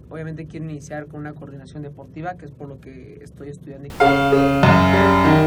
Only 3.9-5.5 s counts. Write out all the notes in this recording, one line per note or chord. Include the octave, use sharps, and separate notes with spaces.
C#3 F5
C#3
F#2
G3
D#3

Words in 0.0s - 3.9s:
Obviamente quiero iniciar con una coordinación deportiva, que es por lo que estoy estudiando y